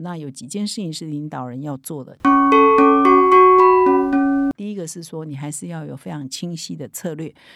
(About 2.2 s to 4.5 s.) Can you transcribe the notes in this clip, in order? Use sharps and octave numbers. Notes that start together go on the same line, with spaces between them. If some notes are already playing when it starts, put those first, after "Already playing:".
C#4 C#6
A4 C#6
C#4 D6
F#4 C#6
F#4 C#6
F#4 B5
C#4
C#4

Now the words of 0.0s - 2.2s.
那有几件事情是领导人要做的。